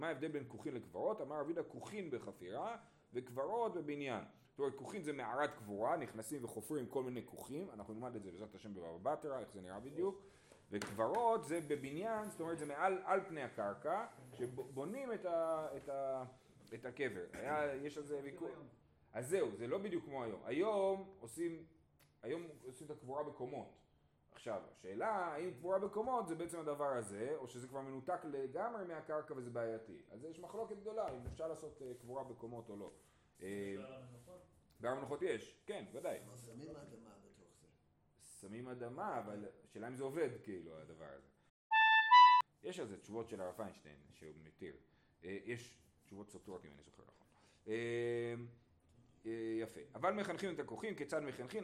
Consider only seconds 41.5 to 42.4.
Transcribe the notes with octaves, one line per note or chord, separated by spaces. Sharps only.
A5
B5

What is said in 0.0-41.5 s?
מה ההבדל בין כוכין לקברות? אמר רבי כוכין בחפירה וקברות בבניין. זאת אומרת, כוכין זה מערת קבורה, נכנסים וחופרים כל מיני כוכים, אנחנו נלמד את זה בעזרת השם בבבא בתרא, איך זה נראה בדיוק. וקברות זה בבניין, זאת אומרת זה מעל על פני הקרקע, שבונים את, ה, את, ה, את הקבר. היה, יש על זה ויכוח. אז זהו, זה לא בדיוק כמו היום. היום עושים, היום עושים את הקבורה בקומות. עכשיו, השאלה האם קבורה בקומות זה בעצם הדבר הזה, או שזה כבר מנותק לגמרי מהקרקע וזה בעייתי. אז יש מחלוקת גדולה אם אפשר לעשות אה, קבורה בקומות או לא. אה, בהר המנוחות יש, כן, ודאי. שמים אדמה בתוך זה. שמים אדמה, אבל השאלה אם זה עובד כאילו הדבר הזה.